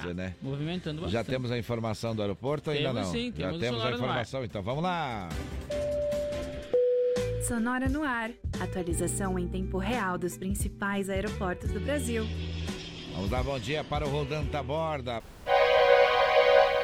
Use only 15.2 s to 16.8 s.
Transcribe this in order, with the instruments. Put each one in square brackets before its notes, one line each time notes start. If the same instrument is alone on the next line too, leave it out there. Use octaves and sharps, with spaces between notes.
[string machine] B4 C#5 D#5 F#5 G5 C6